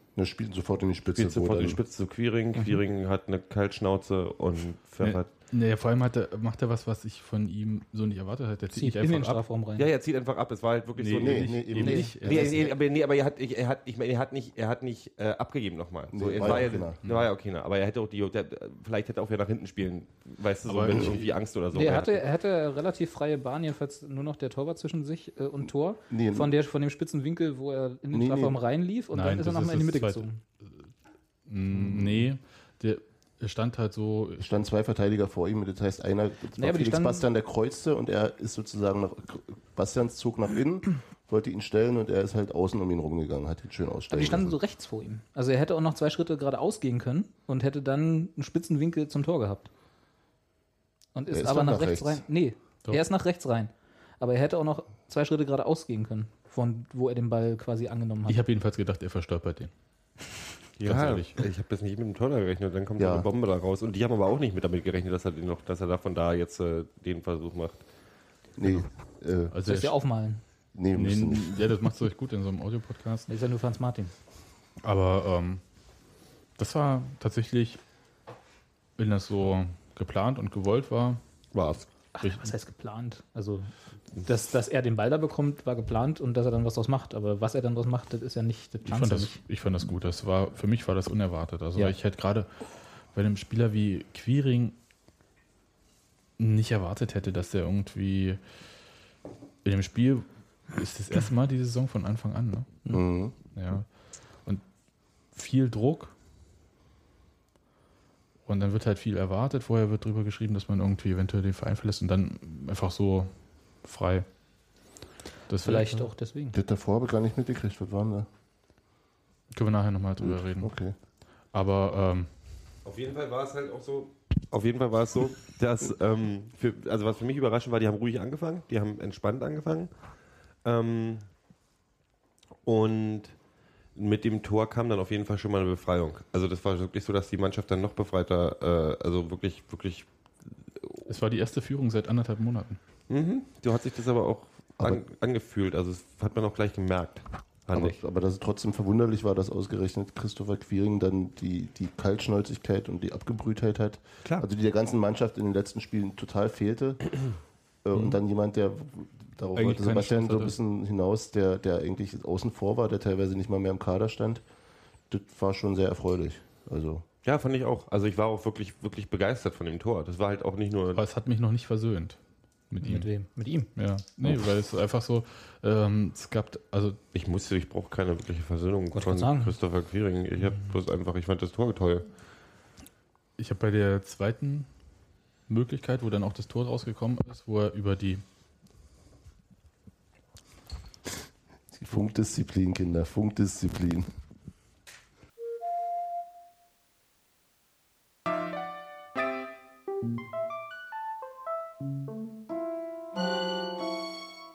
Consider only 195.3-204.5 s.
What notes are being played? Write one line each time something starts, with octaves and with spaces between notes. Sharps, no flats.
A#4
F5
F3 D#4 F4 E5 D6
D5 F#5
C4 G4 E5 D#6 A6 D7
G4
A#2
C6
E5
D6
F#6
A5
C5
E5
C#3
A3
E4 F4
F3 F#3 G4 F#6
E4 F5 C#6